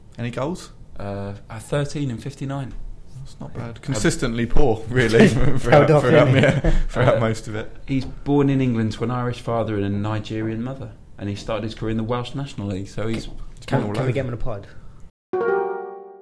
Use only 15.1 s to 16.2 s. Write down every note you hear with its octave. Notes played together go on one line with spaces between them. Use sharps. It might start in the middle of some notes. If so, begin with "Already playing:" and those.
F#4
A#4
G4